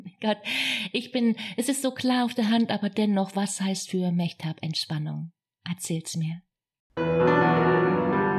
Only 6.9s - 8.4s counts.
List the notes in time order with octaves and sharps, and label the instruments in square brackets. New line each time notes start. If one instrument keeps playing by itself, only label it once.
[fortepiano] E2 B4
B2 F#3
D4
E2 F#4
A#4
B2 F#3
G2
D3 G3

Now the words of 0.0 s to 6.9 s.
Gott, ich bin, es ist so klar auf der Hand, aber dennoch, was heißt für Mechtab Entspannung? Erzähl's mir.